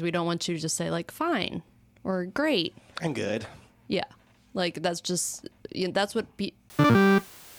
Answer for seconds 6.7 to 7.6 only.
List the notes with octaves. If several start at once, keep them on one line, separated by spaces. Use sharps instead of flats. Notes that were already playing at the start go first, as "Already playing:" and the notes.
D3
D4
A#2
G3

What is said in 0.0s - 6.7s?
We don't want you to just say like fine or great. I'm good. Yeah, like that's just you know, that's what be,